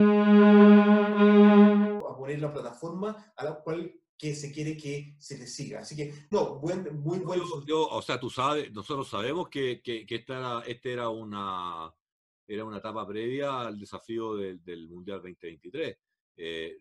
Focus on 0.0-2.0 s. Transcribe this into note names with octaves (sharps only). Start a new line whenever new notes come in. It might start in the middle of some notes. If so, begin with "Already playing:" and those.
Already playing: G#3
G#3